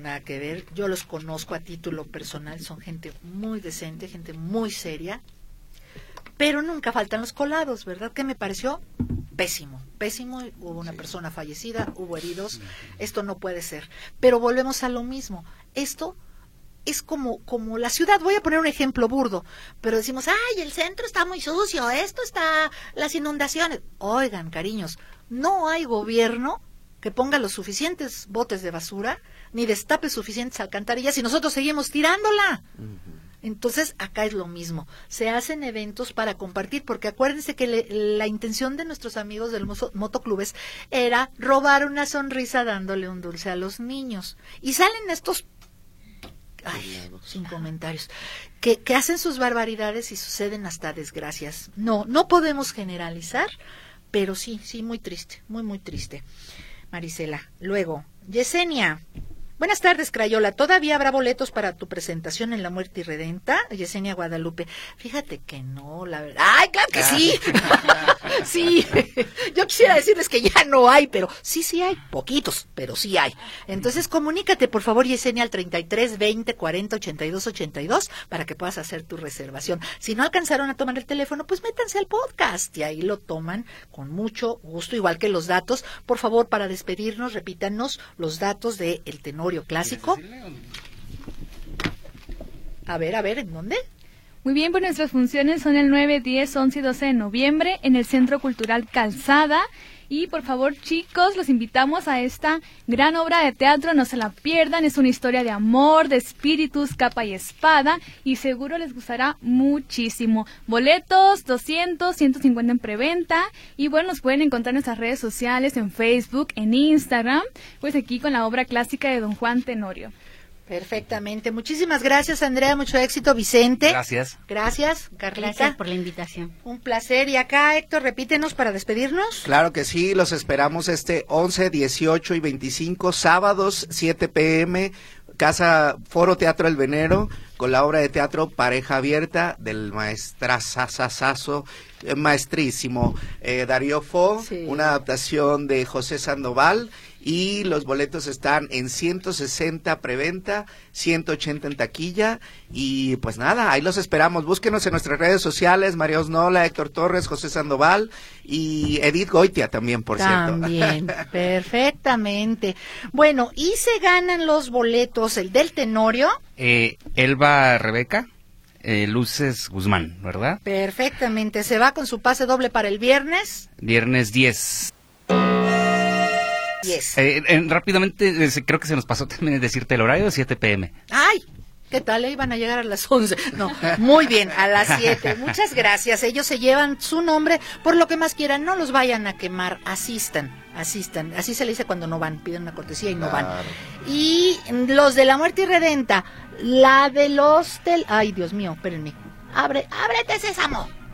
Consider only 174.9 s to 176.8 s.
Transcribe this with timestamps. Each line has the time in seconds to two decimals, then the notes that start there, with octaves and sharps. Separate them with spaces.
175.30 B1 F#4
175.64 D#5 F5